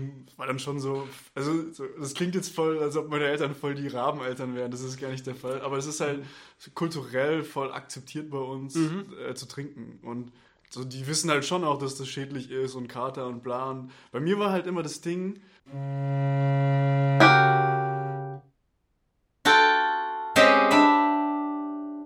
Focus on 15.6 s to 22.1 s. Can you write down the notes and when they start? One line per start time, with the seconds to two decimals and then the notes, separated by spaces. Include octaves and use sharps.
15.71 C#3
17.20 F#4 G4 A#4
19.45 F4 F#4 A4 G5
20.36 G#3 C4 C#4 G4 D#5
20.71 D4 E5 B5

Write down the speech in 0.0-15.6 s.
war dann schon so, also so, das klingt jetzt voll, als ob meine Eltern voll die Rabeneltern wären. Das ist gar nicht der Fall. Aber es ist halt kulturell voll akzeptiert bei uns äh, zu trinken. Und so, die wissen halt schon auch, dass das schädlich ist und Kater und bla. Und bei mir war halt immer das Ding,